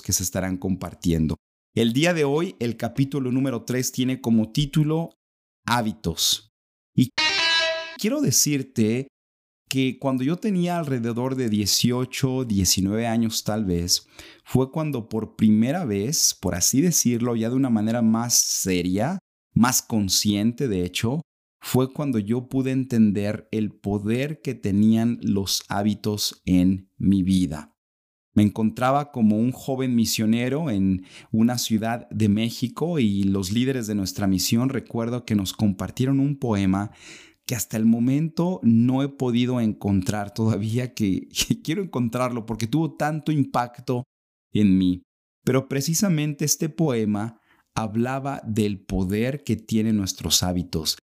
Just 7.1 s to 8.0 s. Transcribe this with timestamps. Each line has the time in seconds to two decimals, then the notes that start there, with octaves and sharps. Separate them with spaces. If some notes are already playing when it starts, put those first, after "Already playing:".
7.19 D#4
7.29 G4
7.39 E4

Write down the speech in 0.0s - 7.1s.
que se estarán compartiendo. El día de hoy, el capítulo número 3 tiene como título Hábitos. Y